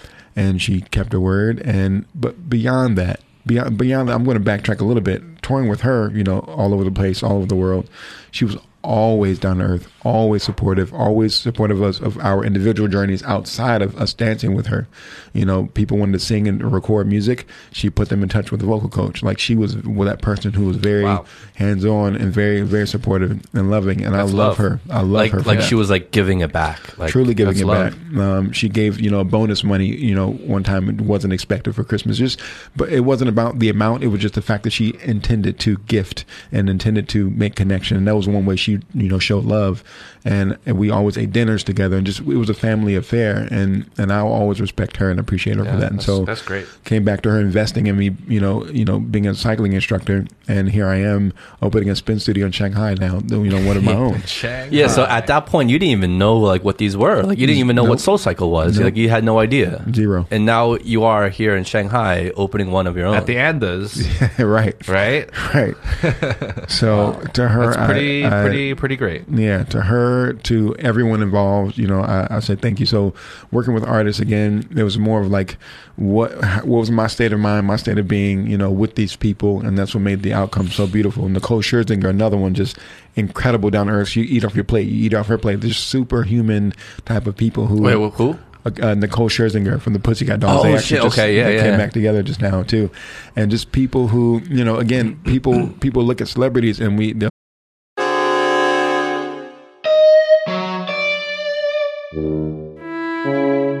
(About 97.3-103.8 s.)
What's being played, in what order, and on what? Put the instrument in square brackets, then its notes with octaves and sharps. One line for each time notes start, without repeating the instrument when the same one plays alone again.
[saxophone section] D3 C4 F#4 G#4
[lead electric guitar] D#5
F#3
D5
[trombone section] D#2
[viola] E4
[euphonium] C#3